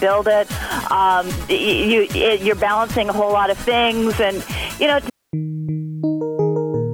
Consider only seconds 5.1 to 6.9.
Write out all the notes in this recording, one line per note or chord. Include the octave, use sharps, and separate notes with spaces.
D#3
D#3
D#4
A#4
D#3 G#4
A#4
A#2 A#4